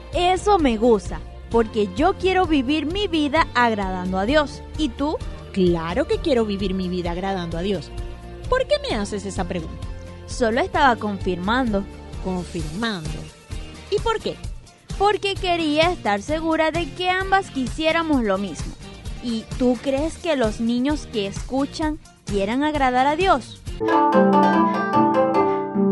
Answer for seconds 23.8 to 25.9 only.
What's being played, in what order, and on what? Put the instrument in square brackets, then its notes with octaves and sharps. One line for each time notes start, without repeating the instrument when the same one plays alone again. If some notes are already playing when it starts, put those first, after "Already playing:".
Already playing: [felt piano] A2 A4
[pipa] E4
D4
[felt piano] G3 [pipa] C4
[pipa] D4
G4
[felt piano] A3 [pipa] E4
[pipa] G4
[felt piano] A2 [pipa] D4
[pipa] C4
[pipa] D4 [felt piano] G4
[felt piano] G3